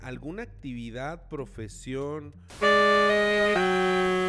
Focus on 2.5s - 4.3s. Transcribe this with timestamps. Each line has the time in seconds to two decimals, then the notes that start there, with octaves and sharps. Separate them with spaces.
2.62 G#3 D5
3.09 D#5
3.55 F#3 G5